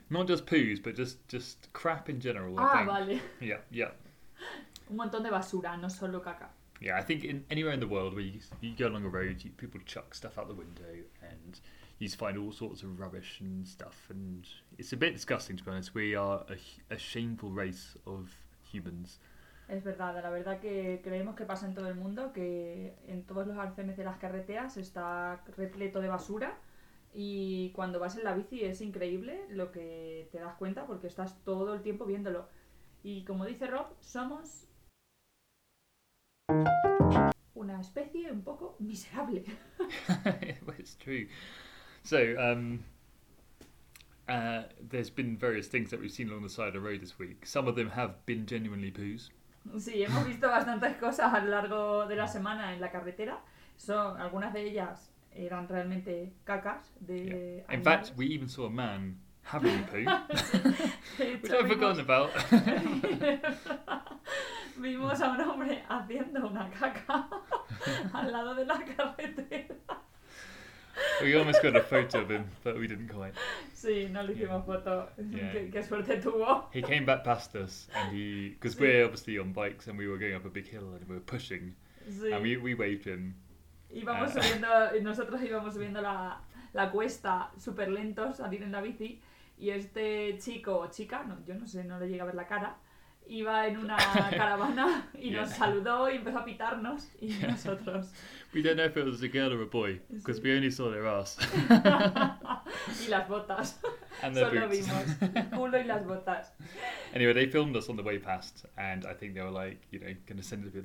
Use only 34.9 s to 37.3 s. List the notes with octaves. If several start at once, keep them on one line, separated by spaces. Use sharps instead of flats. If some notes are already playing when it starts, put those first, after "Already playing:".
D#3
F5
G4
F1
C#2